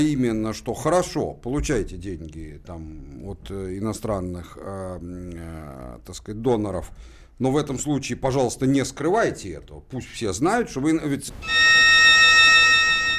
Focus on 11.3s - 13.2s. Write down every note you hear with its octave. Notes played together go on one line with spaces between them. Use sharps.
E6 A#6